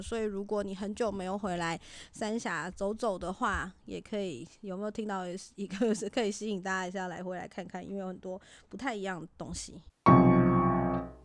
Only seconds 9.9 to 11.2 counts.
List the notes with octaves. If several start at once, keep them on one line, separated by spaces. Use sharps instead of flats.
B1 C3 F3 C#6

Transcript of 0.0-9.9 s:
所以如果你很久没有回来三峡走走的话，也可以有没有听到一个是可以吸引大家一下来回来看看，因为有很多不太一样的东西。